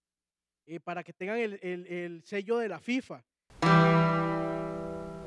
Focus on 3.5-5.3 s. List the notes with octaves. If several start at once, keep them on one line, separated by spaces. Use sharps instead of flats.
E3 G3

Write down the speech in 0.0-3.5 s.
eh, para que tengan el sello de la FIFA.